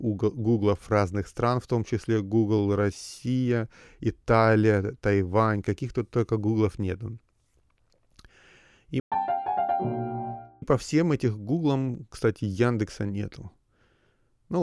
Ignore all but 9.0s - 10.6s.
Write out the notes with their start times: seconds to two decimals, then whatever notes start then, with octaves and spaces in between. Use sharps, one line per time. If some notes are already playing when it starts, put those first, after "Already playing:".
9.12 G5 A5
9.28 F5 G5
9.46 F#5 G#5
9.57 F5 G5
9.69 F5 G5
9.79 B1 A#2 F#3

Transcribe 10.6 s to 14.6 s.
по всем этих гуглам, кстати, Яндекса нету. Ну